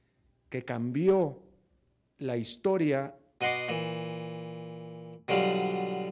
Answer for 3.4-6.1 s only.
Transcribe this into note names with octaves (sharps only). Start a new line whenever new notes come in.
B2 D#5 F#5 C6 D6
A#2 E3
B2 D3 F#3 G3 F4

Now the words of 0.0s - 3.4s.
que cambió la historia